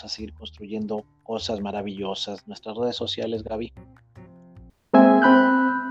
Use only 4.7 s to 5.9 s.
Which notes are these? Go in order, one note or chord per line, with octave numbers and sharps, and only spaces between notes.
G#3 A#3 C4 G#4 E5 G#5
C4 B5 F#6 G6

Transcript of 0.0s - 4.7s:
a seguir construyendo cosas maravillosas. Nuestras redes sociales, Gaby.